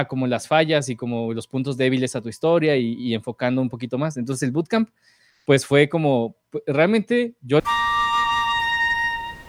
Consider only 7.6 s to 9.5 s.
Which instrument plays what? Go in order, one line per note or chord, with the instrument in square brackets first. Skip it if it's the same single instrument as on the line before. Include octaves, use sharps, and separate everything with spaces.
[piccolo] A#5 [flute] D6
[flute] A#6